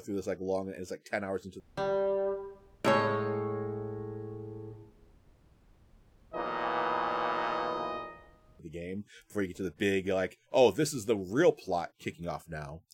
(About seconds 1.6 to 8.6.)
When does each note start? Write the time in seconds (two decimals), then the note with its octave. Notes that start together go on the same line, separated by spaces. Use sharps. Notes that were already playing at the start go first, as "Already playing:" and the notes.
1.77 G3
2.84 A2 G#3 C#5
6.34 B1 A#2 E3 D#5